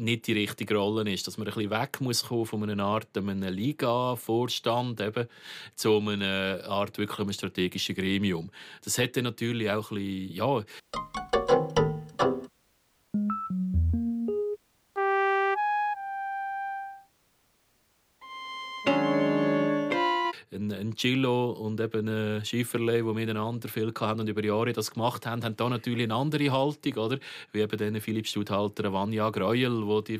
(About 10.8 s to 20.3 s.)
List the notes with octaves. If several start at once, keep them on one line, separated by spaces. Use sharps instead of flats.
D#5 C6
F#5 C#6
A#3 F#4 C#5 D5 C#6
D#3 E3 F#3 C4 E4 B4
D#2 A2 D#4 A4 A#5 B5
E2 C3 D#4 E4 F#4 D5
G#3
E6
F#3
E2
A#3
G#4
G4
G#5
G5
C6
D#3 F#3 G#3 C#4 D4 F#4 C#5
F4 C5 B5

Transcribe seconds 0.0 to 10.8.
nicht die richtige Rolle ist, dass man ein bisschen weg muss kommen von einer Art einem Liga-Vorstand eben zu einer Art wirklich einem strategischen Gremium. Das hätte natürlich auch ein bisschen, ja,